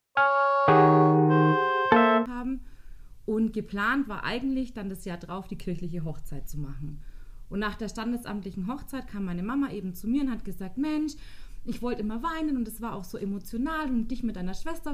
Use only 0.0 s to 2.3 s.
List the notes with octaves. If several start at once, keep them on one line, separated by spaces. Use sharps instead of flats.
C#5 G#5 F6
D#3 G4 G#4 F#5
C5
A#3 A4 E5